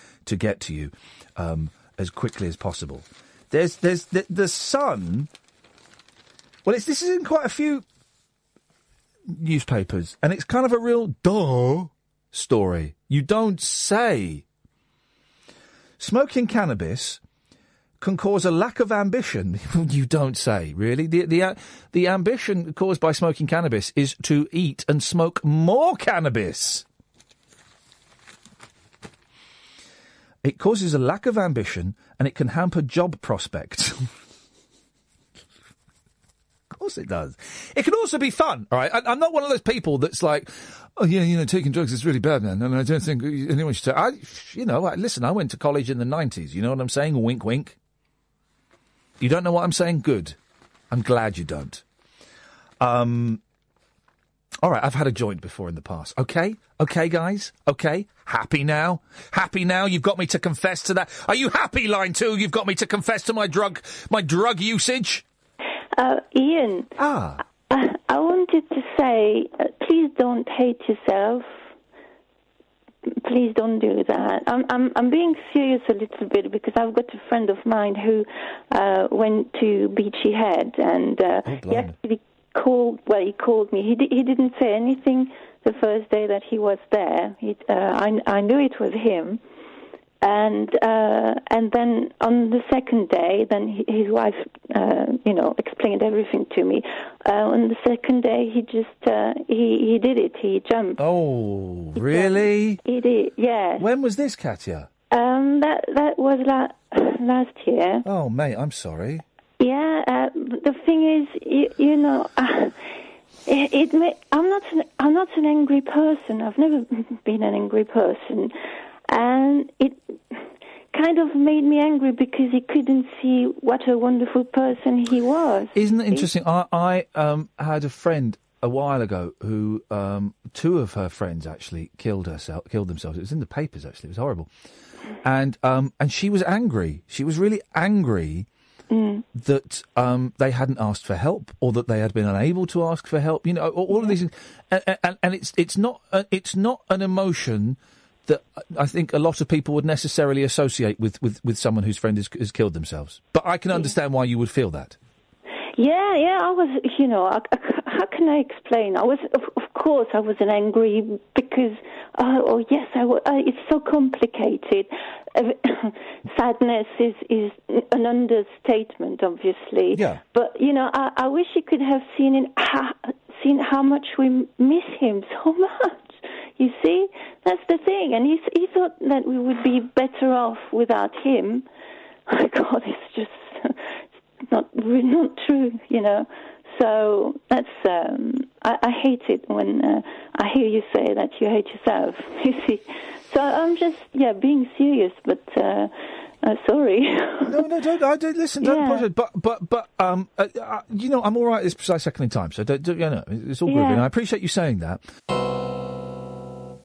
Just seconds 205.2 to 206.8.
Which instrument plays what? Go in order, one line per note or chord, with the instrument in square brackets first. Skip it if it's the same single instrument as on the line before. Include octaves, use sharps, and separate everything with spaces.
[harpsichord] C2 B2 F#4 C6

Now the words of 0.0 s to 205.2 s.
to get to you um, as quickly as possible. There's there's the, the sun. Well, it's this is in quite a few newspapers, and it's kind of a real duh story. You don't say. Smoking cannabis can cause a lack of ambition. you don't say, really. The the uh, the ambition caused by smoking cannabis is to eat and smoke more cannabis. It causes a lack of ambition and it can hamper job prospects. of course it does. It can also be fun, all right? I, I'm not one of those people that's like, oh yeah, you know, taking drugs is really bad, man, and I don't think anyone should. I, you know, I, listen, I went to college in the '90s. You know what I'm saying? Wink, wink. You don't know what I'm saying? Good. I'm glad you don't. Um. All right, I've had a joint before in the past. Okay, okay, guys. Okay, happy now. Happy now. You've got me to confess to that. Are you happy, line two? You've got me to confess to my drug, my drug usage. Uh, Iain. Ah. I, I wanted to say, uh, please don't hate yourself. Please don't do that. I'm, I'm, I'm being serious a little bit because I've got a friend of mine who uh, went to Beachy Head and uh, he actually called. Well, he called me. He di- he didn't say anything the first day that he was there. He, uh, I I knew it was him and uh, and then on the second day, then he, his wife, uh, you know, explained everything to me. Uh, on the second day, he just uh, he he did it. He jumped. Oh, really? He did. Yeah. When was this, Katya? Um, that that was la- last year. Oh, mate, I'm sorry. Yeah. Uh, the thing is, you, you know. Uh, it, it may, I'm not an, I'm not an angry person. I've never been an angry person, and it kind of made me angry because he couldn't see what a wonderful person he was. Isn't it interesting? I, I um, had a friend a while ago who um, two of her friends actually killed herself, killed themselves. It was in the papers actually. It was horrible, and um, and she was angry. She was really angry that um, they hadn't asked for help or that they had been unable to ask for help. You know, all, all of these things, and, and, and it's it's not uh, it's not an emotion that I think a lot of people would necessarily associate with, with, with someone whose friend has, has killed themselves. But I can understand why you would feel that. Yeah, yeah, I was, you know, I, I- how can I explain? I was, course, I was an angry because, uh, oh yes, I uh, it's so complicated. Uh, sadness is, is an understatement, obviously. Yeah. But, you know, I, I wish you could have seen, in, ha, seen how much we miss him so much. You see, that's the thing. And he, he thought that we would be better off without him. Oh, God, it's just not not true, you know. So that's um, I, I hate it when uh, I hear you say that you hate yourself. You see, so I'm just yeah being serious, but uh, uh, sorry. no, no, don't. I don't listen. Don't Yeah. apologise. But, but, but, um, uh, uh, you know, I'm all right this precise second in time. So, don't, don't, you know, it's all good. Yeah. And I appreciate you saying that.